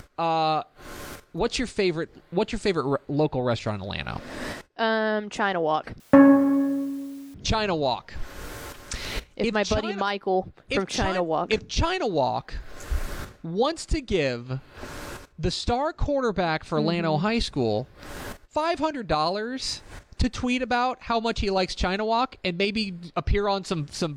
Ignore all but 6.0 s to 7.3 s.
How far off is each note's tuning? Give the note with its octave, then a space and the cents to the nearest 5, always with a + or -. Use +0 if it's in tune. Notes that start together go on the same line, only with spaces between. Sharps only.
C#4 +0 C#5 +0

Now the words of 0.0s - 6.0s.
uh, what's your favorite what's your favorite re- local restaurant in Atlanta? Um, China Walk.